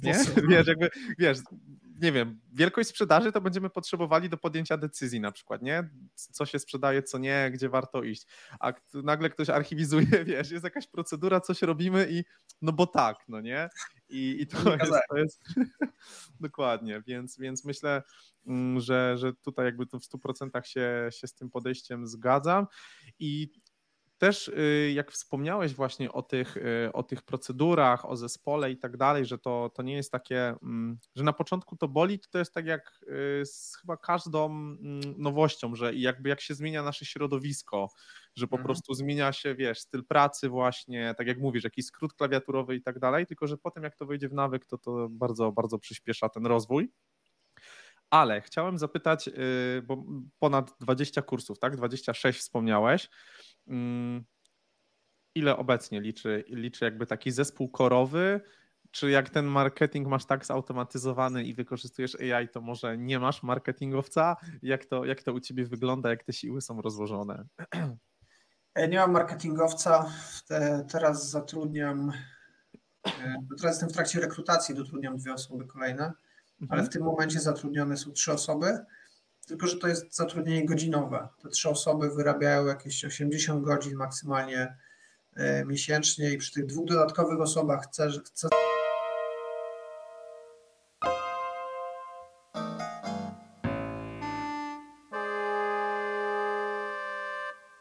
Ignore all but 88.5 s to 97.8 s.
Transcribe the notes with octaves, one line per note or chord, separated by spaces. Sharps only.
A#4 D#5 E5 C6
C5 F5 D#6
E2 D#3 A3 D#4 E5 D6
D#5 F5 F#5 G#5
G2 E3 A3 F5 G#5 C6
A1
D4
G#3 G#4 C5 D5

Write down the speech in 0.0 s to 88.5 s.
nie? Wiesz, jakby, wiesz, nie wiem, wielkość sprzedaży to będziemy potrzebowali do podjęcia decyzji na przykład, nie? Co się sprzedaje, co nie, gdzie warto iść. A nagle ktoś archiwizuje, wiesz, jest jakaś procedura, coś robimy i no bo tak, no nie? I, i to, jest, to jest dokładnie, więc, więc myślę, mm, że, że tutaj jakby to w 100% się, się z tym podejściem zgadzam i też y, jak wspomniałeś właśnie o tych, y, o tych procedurach, o zespole i tak dalej, że to, to nie jest takie, mm, że na początku to boli, to jest tak jak y, z chyba każdą mm, nowością, że jakby jak się zmienia nasze środowisko, że po mhm. prostu zmienia się, wiesz, styl pracy właśnie, tak jak mówisz, jakiś skrót klawiaturowy i tak dalej, tylko że potem jak to wejdzie w nawyk, to to bardzo, bardzo przyspiesza ten rozwój. Ale chciałem zapytać, bo ponad 20 kursów, tak? 26 wspomniałeś. Mm, ile obecnie liczy, liczy jakby taki zespół korowy, czy jak ten marketing masz tak zautomatyzowany i wykorzystujesz AI, to może nie masz marketingowca? Jak to, jak to u ciebie wygląda, jak te siły są rozłożone? E, nie mam marketingowca. Te, teraz zatrudniam, e, teraz jestem w trakcie rekrutacji, dotrudniam dwie osoby kolejne, mhm. ale w tym momencie zatrudnione są trzy osoby tylko że to jest zatrudnienie godzinowe. Te trzy osoby wyrabiają jakieś 80 godzin maksymalnie e, miesięcznie i przy tych dwóch dodatkowych osobach chcę, chcę